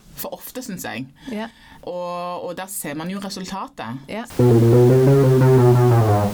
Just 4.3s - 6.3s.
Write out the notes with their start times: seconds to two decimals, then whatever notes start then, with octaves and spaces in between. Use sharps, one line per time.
4.39 B2
4.50 A#2
4.62 A#2
4.73 B2
4.89 C3
5.07 C#3
5.23 C3
5.41 C3
5.58 B2
5.75 B2
5.91 A#2
6.01 A2
6.08 G#2